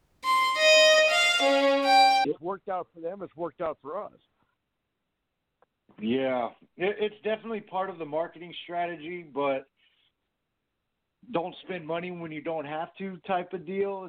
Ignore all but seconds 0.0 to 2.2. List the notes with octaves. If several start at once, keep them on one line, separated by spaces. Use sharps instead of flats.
C6
D#5
F5
C#4
G5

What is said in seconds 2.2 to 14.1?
it's worked out for them. It's worked out for us. Yeah, it, it's definitely part of the marketing strategy, but don't spend money when you don't have to type of deal.